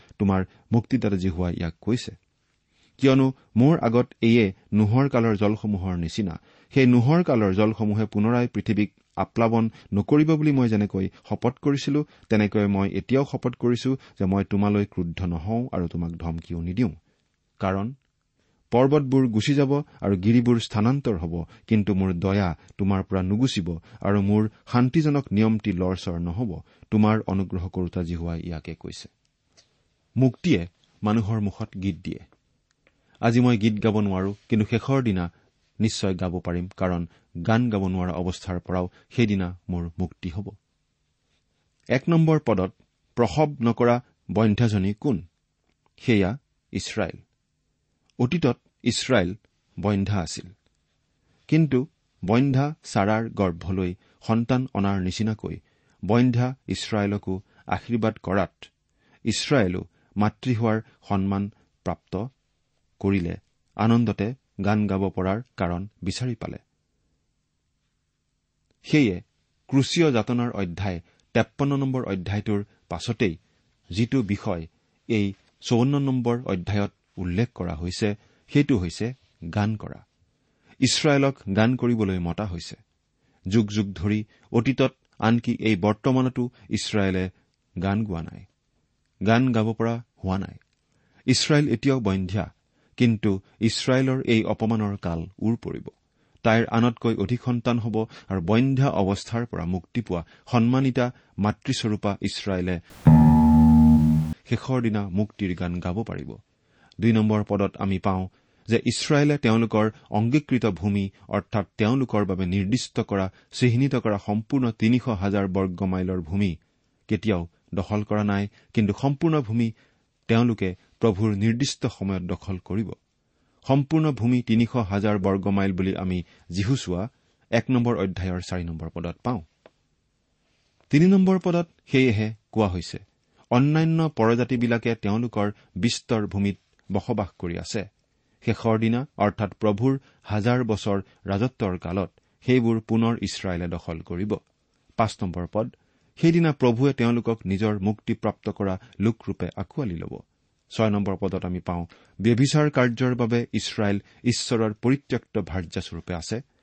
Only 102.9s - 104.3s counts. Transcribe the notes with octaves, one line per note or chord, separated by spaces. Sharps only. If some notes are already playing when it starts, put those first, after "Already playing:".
D#2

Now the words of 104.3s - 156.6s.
শেষৰ দিনা মুক্তিৰ গান গাব পাৰিব। দুই নম্বৰ পদত আমি পাওঁ যে ইছৰাইলে তেওঁলোকৰ অংগীকৃত ভূমি অৰ্থাৎ তেওঁলোকৰ বাবে নিৰ্দিষ্ট কৰা চিহ্নিত কৰা সম্পূৰ্ণ তিনিশ হাজাৰ বৰ্গ মাইলৰ ভূমি। কেতিয়াও দখল কৰা নাই কিন্তু সম্পূৰ্ণ ভূমি তেওঁলোকে প্ৰভুৰ নিৰ্দিষ্ট সময়ত দখল কৰিব। সম্পূৰ্ণ ভূমি তিনিশ হাজাৰ বৰ্গ মাইল বুলি আমি জিহুচোৱা এক নম্বৰ অধ্যায়ৰ চাৰি নম্বৰ পদত পাওঁ। তিনি নম্বৰ পদত সেয়েহে কোৱা হৈছে অন্যান্য পৰজাতিবিলাকে তেওঁলোকৰ বিস্তৰ ভূমিত বসবাস কৰি আছে। শেষৰ দিনা অৰ্থাৎ প্ৰভুৰ হাজাৰ বছৰ ৰাজত্বৰ কালত সেইবোৰ পুনৰ ইছৰাইলে দখল কৰিব। পাঁচ নম্বৰ পদ সেইদিনা প্ৰভুৱে তেওঁলোকক নিজৰ মুক্তিপ্ৰাপ্ত কৰা লোকৰূপে আঁকোৱালি ল'ব। ছয় নম্বৰ পদত আমি পাওঁ ব্যভিচাৰ কাৰ্যৰ বাবে ইছৰাইল ঈশ্বৰৰ পৰিত্যক্ত ভাৰ্যাস্বৰূপে আছে।